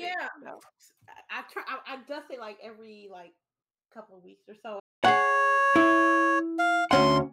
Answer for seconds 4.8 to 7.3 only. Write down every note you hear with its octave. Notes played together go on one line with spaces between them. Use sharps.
G#4 C#5 F#5
E4
F5
D2 C#4 F#5 C6